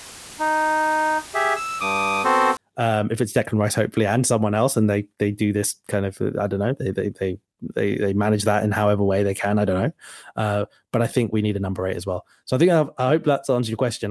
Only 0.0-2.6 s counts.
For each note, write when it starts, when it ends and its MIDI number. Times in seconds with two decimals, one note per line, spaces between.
0.39 1.18 63
1.34 1.54 67
1.34 1.54 68
1.34 1.54 76
1.56 1.78 88
1.81 2.22 43
1.81 2.22 86
1.81 2.22 87
2.25 2.51 59
2.25 2.51 60
2.25 2.51 66
2.25 2.51 69
2.25 2.51 72